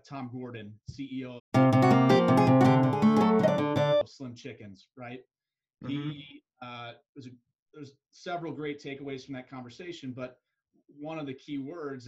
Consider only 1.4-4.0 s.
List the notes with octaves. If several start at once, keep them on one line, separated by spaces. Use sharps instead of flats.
C3 F4
C3
F#4
A#3
F3 G4
C3
G#4
C3
F#4
D3 G4
D3
G#4
A3
G#4
F#3 A4
D3 D#5
D5
D3
D3 D5